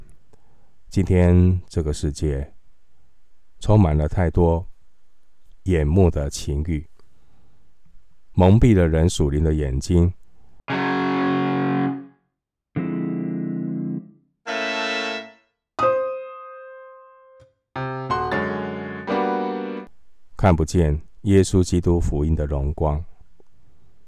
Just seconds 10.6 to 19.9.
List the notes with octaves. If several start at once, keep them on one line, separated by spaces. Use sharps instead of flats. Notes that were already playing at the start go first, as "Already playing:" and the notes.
C#3 F#3
D3 F3 G#3 C4 E4
A2 A3 A#3 C#4 E5 A5
C5 D#6
C3
D#1 F#4 C6 F#6
F#2 D3 G#3 C#5 A6
G3 A#3 B3 D4 F#4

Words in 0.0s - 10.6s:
今天这个世界充满了太多眼目的情欲，蒙蔽了人属灵的眼睛，